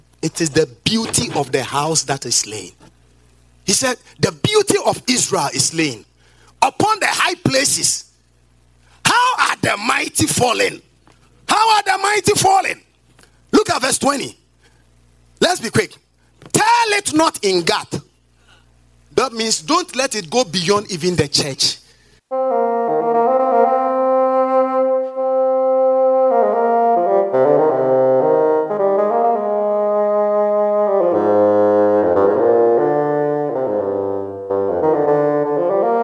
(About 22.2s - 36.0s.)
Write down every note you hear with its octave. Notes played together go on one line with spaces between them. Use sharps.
C4
A#3
D#3
A#3
A#3
C4
C4
A#3
C4
C4
A#3
G#3
A#3
F3
G3
C3
D3
D#3
C3
D#3
G#3
G3
G#3
A#3
A#3
G#3
G3
F3
G#2
F2
G2
G#2
C3
A#2
D3
A#2
C3
G#2
G2
G2
F2
D#3
D3
D3
D3
F3
G3
A#3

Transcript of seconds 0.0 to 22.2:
it is the beauty of the house that is slain. He said the beauty of israel is slain. Upon the high places how are the mighty fallen how are the mighty fallen? Look at verse 20. Let's be quick. Tell it not in Gath. That means don't let it go beyond even the church